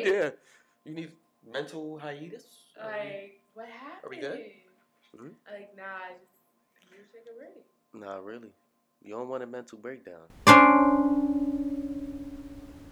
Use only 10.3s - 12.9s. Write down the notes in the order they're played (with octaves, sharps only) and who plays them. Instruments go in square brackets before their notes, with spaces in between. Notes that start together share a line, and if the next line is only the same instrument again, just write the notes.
[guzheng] C#4 D4 C5 D5